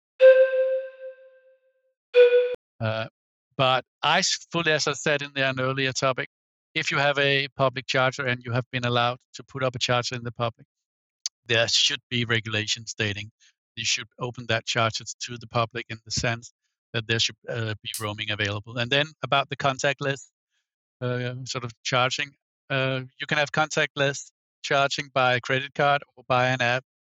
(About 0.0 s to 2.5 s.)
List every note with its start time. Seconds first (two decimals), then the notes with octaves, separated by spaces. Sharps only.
0.21 C5
2.15 B4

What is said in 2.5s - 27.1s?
Uh, but I fully, as I said in an earlier topic, if you have a public charger and you have been allowed to put up a charger in the public, there should be regulations stating you should open that charger to the public in the sense that there should uh, be roaming available. And then about the contactless uh, sort of charging, uh, you can have contactless charging by credit card or by an app.